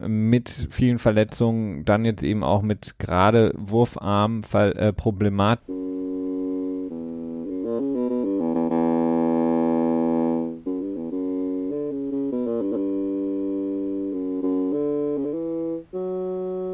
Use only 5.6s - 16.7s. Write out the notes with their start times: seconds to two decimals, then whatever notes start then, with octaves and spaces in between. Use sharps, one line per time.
5.69 F#2
6.90 E2
7.45 G2
7.50 F#2
7.65 A#2
7.80 C#3
7.95 B2
8.10 B2
8.25 G2
8.40 E2
8.55 E2
8.70 E2
10.66 F#2
10.82 G2
10.96 E2
11.12 F#2
11.71 D3
11.91 C#3
12.12 C#3
12.32 B2
12.47 A#2
12.62 G2
12.73 A#2
12.77 G2
14.13 F#2
14.43 F#2
14.73 D3
15.18 C#3
15.25 D3
15.33 E3
15.94 F#3